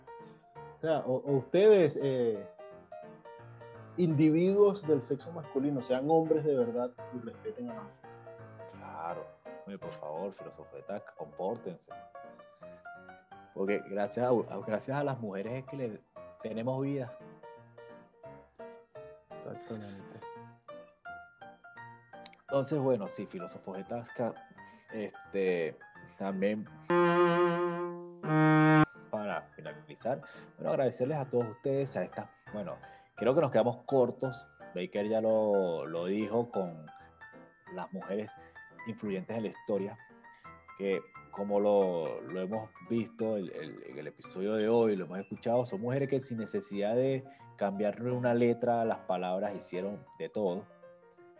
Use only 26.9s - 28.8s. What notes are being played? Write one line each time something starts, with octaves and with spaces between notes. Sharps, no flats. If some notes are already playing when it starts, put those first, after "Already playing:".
Already playing: F3
D#3